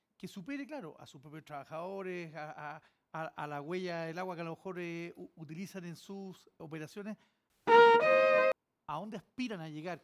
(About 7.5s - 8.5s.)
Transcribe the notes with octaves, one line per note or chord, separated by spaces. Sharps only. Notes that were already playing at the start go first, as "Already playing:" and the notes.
A#4
C5 D#5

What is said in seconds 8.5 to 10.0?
¿a dónde aspiran a llegar?